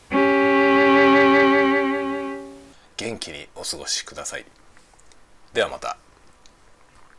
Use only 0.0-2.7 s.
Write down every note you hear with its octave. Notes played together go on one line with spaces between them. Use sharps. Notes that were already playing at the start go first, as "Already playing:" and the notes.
C#4 G4